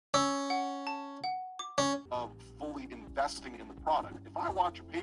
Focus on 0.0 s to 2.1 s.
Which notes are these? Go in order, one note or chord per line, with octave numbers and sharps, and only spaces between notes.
C#4 E6
F#5
A5
F#5
D6
C#4